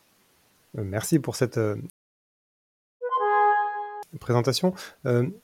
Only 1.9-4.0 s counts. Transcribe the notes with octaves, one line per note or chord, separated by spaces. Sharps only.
B4
C6
G#4